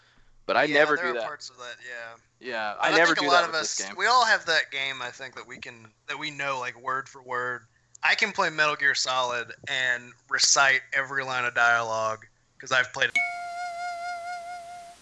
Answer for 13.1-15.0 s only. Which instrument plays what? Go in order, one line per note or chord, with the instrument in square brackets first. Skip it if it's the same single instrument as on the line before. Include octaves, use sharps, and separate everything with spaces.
[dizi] F5 [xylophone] C#7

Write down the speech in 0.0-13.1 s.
but I Yeah, never there do are that. Parts of that, yeah. Yeah, And I never think do a lot that of us. We all have that game. I think that we can that we know like word for word. I can play Metal Gear Solid and recite every line of dialogue because I've played